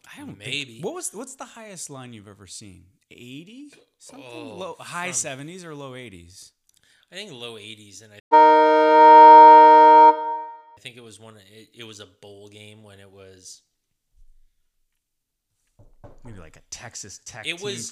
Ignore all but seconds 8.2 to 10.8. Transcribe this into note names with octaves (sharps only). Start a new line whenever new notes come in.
D#4 A#4